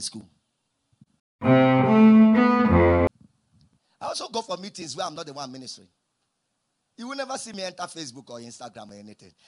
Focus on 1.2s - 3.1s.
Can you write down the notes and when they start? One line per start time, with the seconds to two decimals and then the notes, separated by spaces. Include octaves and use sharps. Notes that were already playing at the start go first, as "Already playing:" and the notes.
1.44 C3
1.84 A3
2.34 B3
2.69 F2